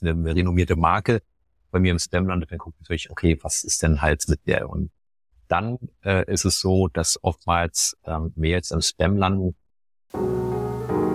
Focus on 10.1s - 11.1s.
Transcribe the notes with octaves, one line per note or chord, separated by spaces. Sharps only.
C#2 B2 F#3 F#4 G#4
F#4 G#4
A4
D#2 D#3 F#3 G#4 A#4